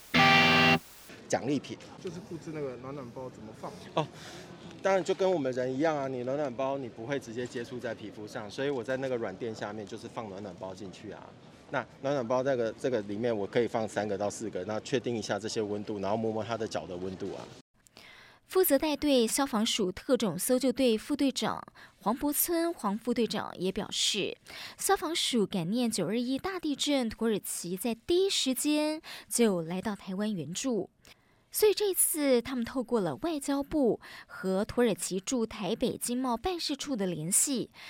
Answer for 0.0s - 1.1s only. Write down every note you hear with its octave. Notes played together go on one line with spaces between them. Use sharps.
E2 G4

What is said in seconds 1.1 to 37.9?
奖励品。就是布置那个暖暖包怎么放？哦，当然就跟我们人一样啊，你暖暖包你不会直接接触在皮肤上，所以我在那个软垫下面就是放暖暖包进去啊。那暖暖包这个这个里面我可以放三个到四个，那确定一下这些温度，然后摸摸它的脚的温度啊。负责带队消防署特种搜救队副队长黄柏村黄副队长也表示，消防署感念九二一大地震，土耳其在第一时间就来到台湾援助，所以这次他们透过了外交部和土耳其驻台北经贸办事处的联系，